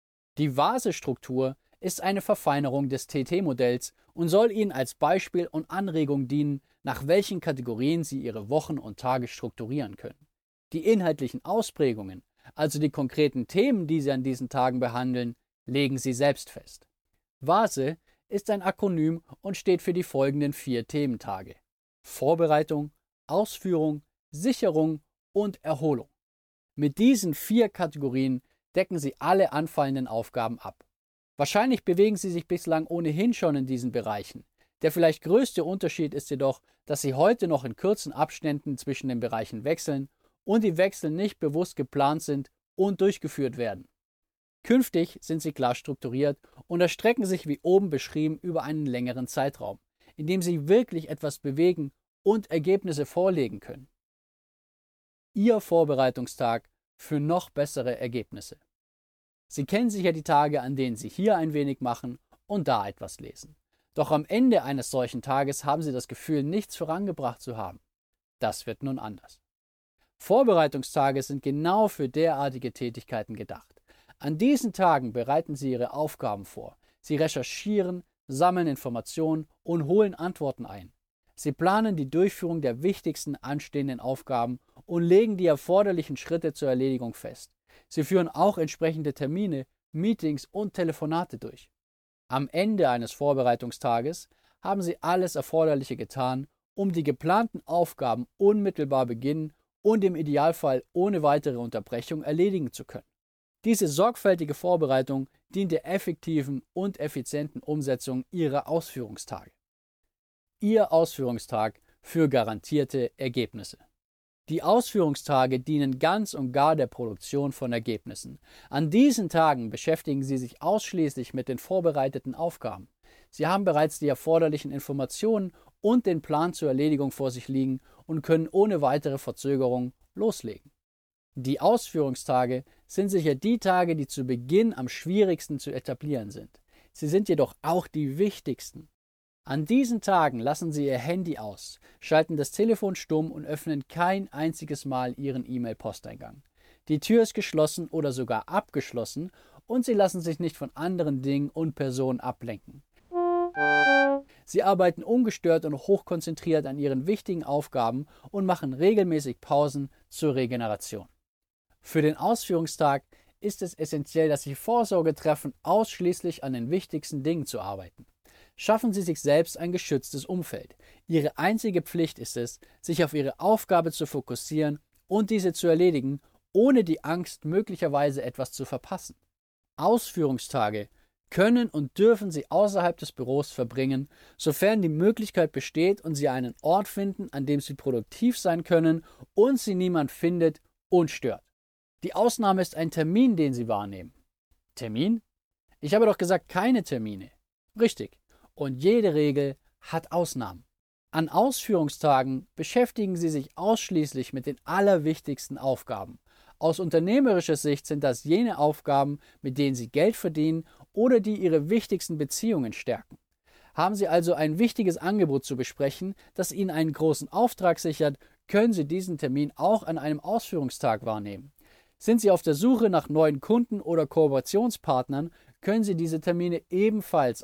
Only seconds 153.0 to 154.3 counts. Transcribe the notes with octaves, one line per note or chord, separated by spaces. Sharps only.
F4
D3 G5
C#4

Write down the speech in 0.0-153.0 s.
Die Vasestruktur ist eine Verfeinerung des TT-Modells und soll Ihnen als Beispiel und Anregung dienen, nach welchen Kategorien Sie Ihre Wochen und Tage strukturieren können. Die inhaltlichen Ausprägungen, also die konkreten Themen, die Sie an diesen Tagen behandeln, legen Sie selbst fest. Vase ist ein Akronym und steht für die folgenden vier Thementage. Vorbereitung, Ausführung, Sicherung und Erholung. Mit diesen vier Kategorien decken Sie alle anfallenden Aufgaben ab. Wahrscheinlich bewegen Sie sich bislang ohnehin schon in diesen Bereichen. Der vielleicht größte Unterschied ist jedoch, dass Sie heute noch in kurzen Abständen zwischen den Bereichen wechseln und die Wechsel nicht bewusst geplant sind und durchgeführt werden. Künftig sind sie klar strukturiert und erstrecken sich wie oben beschrieben über einen längeren Zeitraum, in dem Sie wirklich etwas bewegen und Ergebnisse vorlegen können. Ihr Vorbereitungstag für noch bessere Ergebnisse. Sie kennen sicher die Tage, an denen Sie hier ein wenig machen und da etwas lesen. Doch am Ende eines solchen Tages haben Sie das Gefühl, nichts vorangebracht zu haben. Das wird nun anders. Vorbereitungstage sind genau für derartige Tätigkeiten gedacht. An diesen Tagen bereiten Sie Ihre Aufgaben vor. Sie recherchieren, sammeln Informationen und holen Antworten ein. Sie planen die Durchführung der wichtigsten anstehenden Aufgaben und legen die erforderlichen Schritte zur Erledigung fest. Sie führen auch entsprechende Termine, Meetings und Telefonate durch. Am Ende eines Vorbereitungstages haben Sie alles Erforderliche getan, um die geplanten Aufgaben unmittelbar beginnen und im Idealfall ohne weitere Unterbrechung erledigen zu können. Diese sorgfältige Vorbereitung dient der effektiven und effizienten Umsetzung Ihrer Ausführungstage. Ihr Ausführungstag für garantierte Ergebnisse. Die Ausführungstage dienen ganz und gar der Produktion von Ergebnissen. An diesen Tagen beschäftigen Sie sich ausschließlich mit den vorbereiteten Aufgaben. Sie haben bereits die erforderlichen Informationen und den Plan zur Erledigung vor sich liegen und können ohne weitere Verzögerung loslegen. Die Ausführungstage sind sicher die Tage, die zu Beginn am schwierigsten zu etablieren sind. Sie sind jedoch auch die wichtigsten. An diesen Tagen lassen Sie Ihr Handy aus, schalten das Telefon stumm und öffnen kein einziges Mal Ihren E-Mail-Posteingang. Die Tür ist geschlossen oder sogar abgeschlossen und Sie lassen sich nicht von anderen Dingen und Personen ablenken.